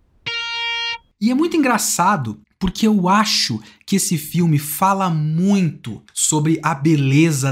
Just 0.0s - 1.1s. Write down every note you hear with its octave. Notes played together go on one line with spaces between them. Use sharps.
A#4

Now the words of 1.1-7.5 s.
E é muito engraçado porque eu acho que esse filme fala muito sobre a beleza